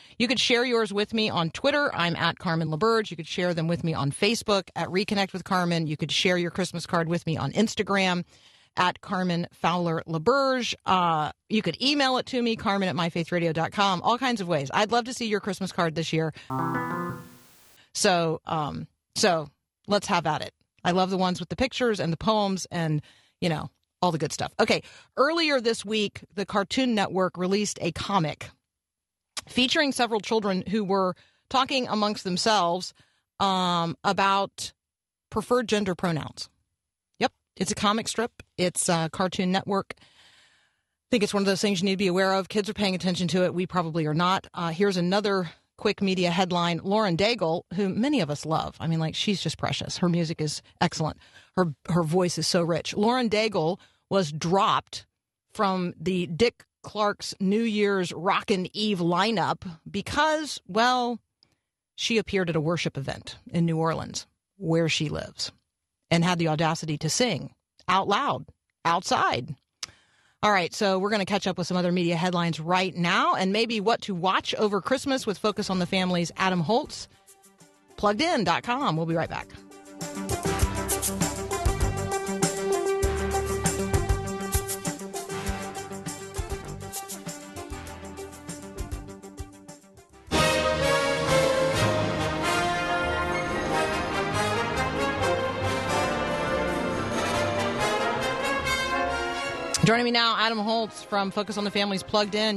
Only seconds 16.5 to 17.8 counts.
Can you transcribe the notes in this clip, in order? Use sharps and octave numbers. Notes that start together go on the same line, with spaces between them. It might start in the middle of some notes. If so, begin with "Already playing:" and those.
Already playing: C3
E3
B3
F3